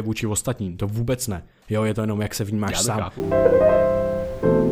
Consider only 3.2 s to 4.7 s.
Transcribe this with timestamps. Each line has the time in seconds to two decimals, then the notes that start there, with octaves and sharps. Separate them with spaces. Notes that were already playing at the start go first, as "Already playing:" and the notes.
Already playing: G2 E3 G3
3.31 C5 E5
3.45 B4
3.53 C5
3.61 D#5
3.68 C5 E5
4.43 E2 B2 A3 C4 A4 C5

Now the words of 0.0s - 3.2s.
vůči ostatním, to vůbec ne. Jo, je to jenom, jak se vnímáš sám,